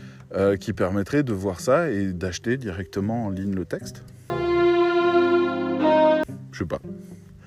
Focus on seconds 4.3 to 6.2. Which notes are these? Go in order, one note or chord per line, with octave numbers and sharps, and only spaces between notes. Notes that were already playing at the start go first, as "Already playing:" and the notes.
Already playing: D2 C3 E3 F4
G#2 F3 G#3 C4
D#4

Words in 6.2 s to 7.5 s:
Je sais pas.